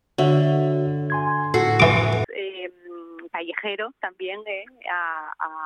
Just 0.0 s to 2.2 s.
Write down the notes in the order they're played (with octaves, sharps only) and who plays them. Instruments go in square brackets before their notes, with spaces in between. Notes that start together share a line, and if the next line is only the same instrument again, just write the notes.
[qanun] D3 [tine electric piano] F#4 C#5 E5
[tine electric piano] G#5 C6 G#6
[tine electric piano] A2 A4 C7 [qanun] F#4
[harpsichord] E3 D6